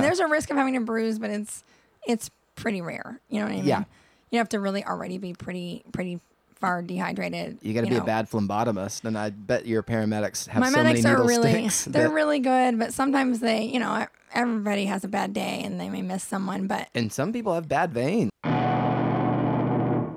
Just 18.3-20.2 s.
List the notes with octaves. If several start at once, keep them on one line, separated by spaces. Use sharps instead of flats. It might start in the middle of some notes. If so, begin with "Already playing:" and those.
D#2 B2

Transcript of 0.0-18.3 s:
there's a risk of having a bruise, but it's it's pretty rare. You know what I mean? Yeah. You have to really already be pretty pretty far dehydrated. You got to be know. a bad phlebotomist, and I bet your paramedics have My so many medics are really, They're really good, but sometimes they, you know, everybody has a bad day and they may miss someone, but and some people have bad veins.